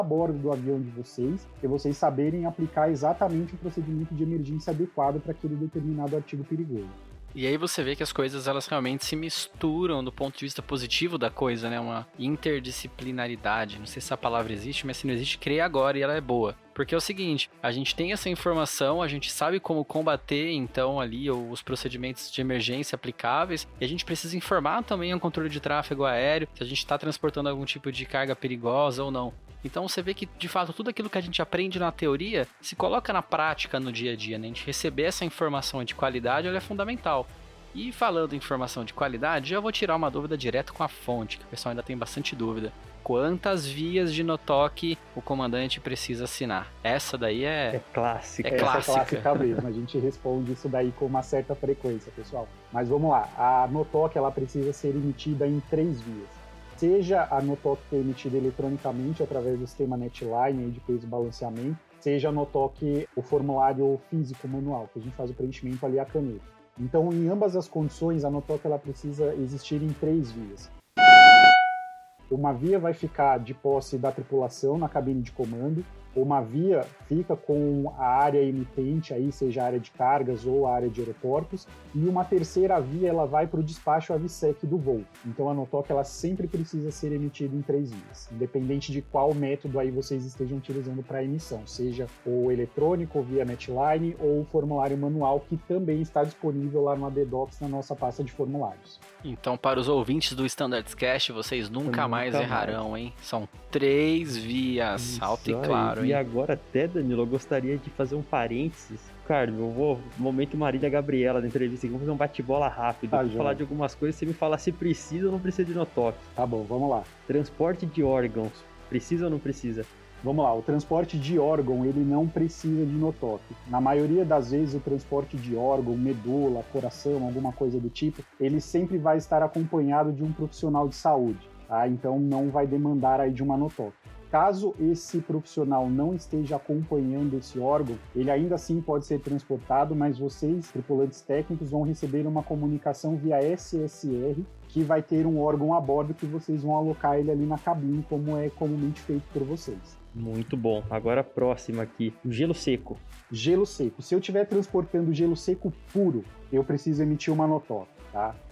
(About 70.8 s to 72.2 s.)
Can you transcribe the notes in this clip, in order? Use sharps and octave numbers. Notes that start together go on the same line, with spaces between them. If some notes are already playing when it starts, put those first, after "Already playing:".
F#5